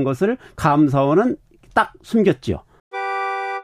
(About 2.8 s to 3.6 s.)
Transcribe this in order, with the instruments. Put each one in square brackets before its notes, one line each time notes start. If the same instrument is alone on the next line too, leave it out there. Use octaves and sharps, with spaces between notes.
[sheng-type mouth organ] G4 B4 D6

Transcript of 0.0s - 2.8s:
것을 감사원은 딱 숨겼죠.